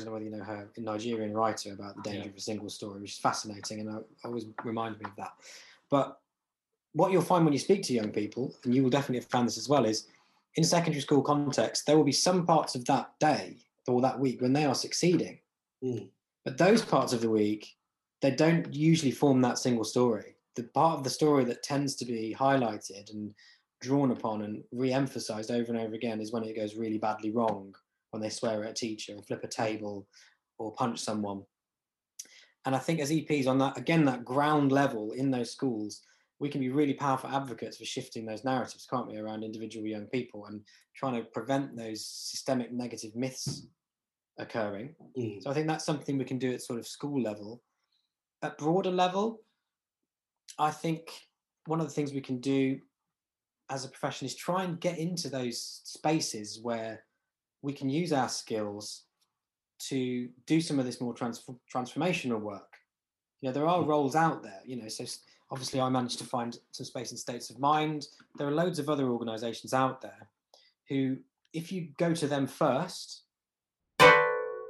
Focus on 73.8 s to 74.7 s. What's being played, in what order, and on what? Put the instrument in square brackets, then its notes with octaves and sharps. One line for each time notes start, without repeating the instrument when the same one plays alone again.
[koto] F#4 A4 B4 C5 D5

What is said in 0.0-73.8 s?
I don't know whether you know her, a Nigerian writer about the danger yeah. of a single story, which is fascinating, and I, I always remind me of that. But what you'll find when you speak to young people, and you will definitely have found this as well, is in secondary school context, there will be some parts of that day or that week when they are succeeding. Mm. But those parts of the week, they don't usually form that single story. The part of the story that tends to be highlighted and drawn upon and re-emphasized over and over again is when it goes really badly wrong, when they swear at a teacher or flip a table or punch someone. And I think as EPs on that, again, that ground level in those schools, we can be really powerful advocates for shifting those narratives, can't we, around individual young people and trying to prevent those systemic negative myths occurring. Mm. So I think that's something we can do at sort of school level. At broader level, I think one of the things we can do as a profession is try and get into those spaces where we can use our skills to do some of this more trans- transformational work. You know there are hmm. roles out there you know so obviously i managed to find some space in states of mind. There are loads of other organizations out there who if you go to them first